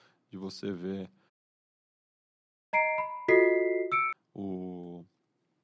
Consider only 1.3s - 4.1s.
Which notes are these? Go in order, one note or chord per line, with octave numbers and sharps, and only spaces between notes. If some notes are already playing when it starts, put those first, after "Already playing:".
D#5 A#5 C7 D7
B5
F4 F#4 A4 D#5 B6 C7
E6 C#7 D7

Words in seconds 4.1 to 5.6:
o